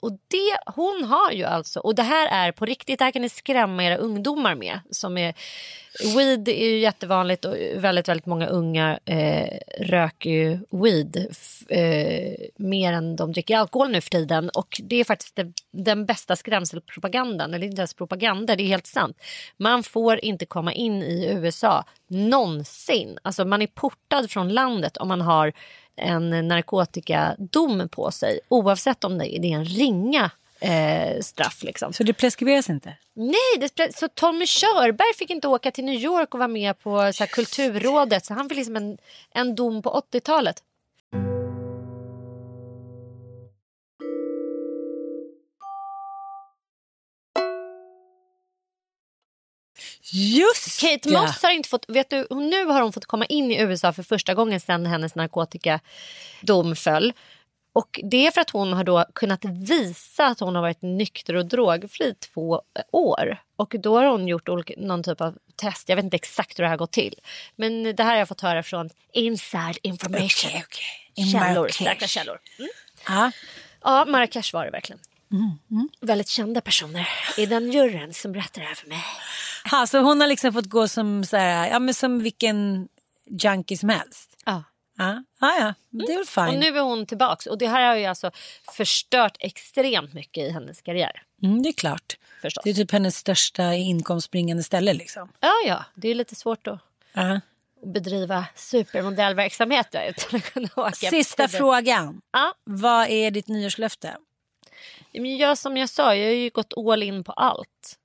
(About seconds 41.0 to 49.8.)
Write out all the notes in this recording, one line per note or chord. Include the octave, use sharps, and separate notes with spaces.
G2 B2
D4 E4 A#4 B4 C#5
G5 D6
F#4 E5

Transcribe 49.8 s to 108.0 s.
Just Kate! Moss har inte fått, vet du, nu har hon fått komma in i USA för första gången sedan hennes narkotikadom föll. Och det är för att hon har då kunnat visa att hon har varit nykter och drogfri två år. Och då har hon gjort olika, någon typ av test. Jag vet inte exakt hur det här går till. Men det här har jag fått höra från inside information. Okej, okej. I Källor, starka källor. Mm. Ja. Ja, Marrakesh var det verkligen. Mm, Väldigt kända personer i den juryn som berättar det här för mig. Ha, så hon har liksom fått gå som, så här, ja, men som vilken junkie som helst? Ja. Ja, det är väl fine. Och nu är hon tillbaks. Och det här har ju alltså förstört extremt mycket i hennes karriär. Mm, det är klart. Förstås. Det är typ hennes största inkomstbringande ställe liksom. Ja, ja. Det är lite svårt att Ja. bedriva supermodellverksamhet utan att kunna åka. Sista frågan. Ja, Vad är ditt nyårslöfte? jag, som jag sa, jag har ju gått all in på allt.